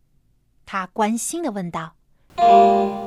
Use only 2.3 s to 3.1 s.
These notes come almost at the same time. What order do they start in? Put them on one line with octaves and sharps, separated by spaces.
F4 A#3 G#3 G3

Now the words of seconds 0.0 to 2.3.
他关心的问道